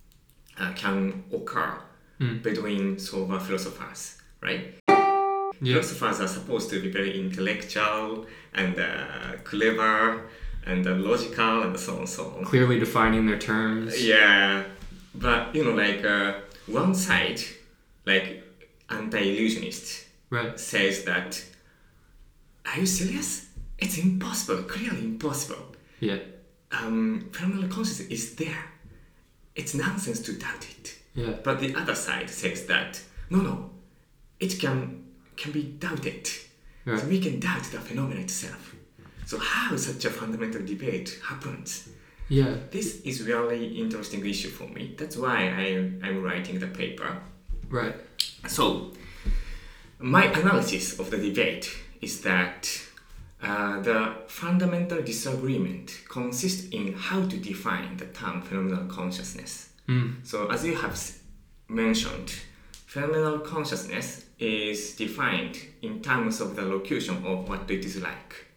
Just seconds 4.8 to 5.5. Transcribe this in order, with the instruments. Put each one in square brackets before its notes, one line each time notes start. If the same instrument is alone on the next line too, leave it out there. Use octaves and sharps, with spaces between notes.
[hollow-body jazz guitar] G4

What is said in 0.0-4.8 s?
uh, can occur between sober philosophers, right?